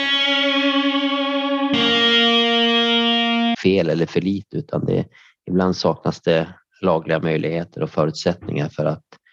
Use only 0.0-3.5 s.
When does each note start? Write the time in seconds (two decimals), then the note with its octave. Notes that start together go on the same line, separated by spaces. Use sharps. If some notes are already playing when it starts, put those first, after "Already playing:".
Already playing: C#4
1.74 A#3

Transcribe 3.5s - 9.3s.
fel eller för lite utan det, ibland saknas det lagliga möjligheter och förutsättningar för att,